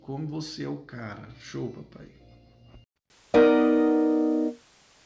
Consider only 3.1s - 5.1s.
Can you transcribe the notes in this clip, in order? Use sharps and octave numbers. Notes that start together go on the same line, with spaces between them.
B3 D#4 A#4 D5 D#5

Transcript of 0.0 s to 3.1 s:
Como você é o cara. Show, papai.